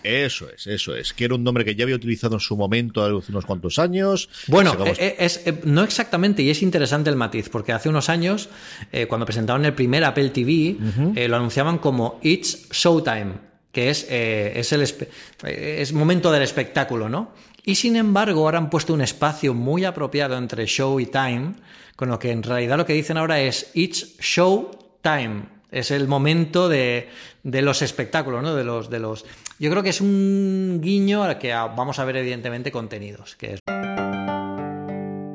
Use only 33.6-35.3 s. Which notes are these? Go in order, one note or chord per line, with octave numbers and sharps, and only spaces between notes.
G3 F5
G5
G2 F5
G5
D4
D3
G3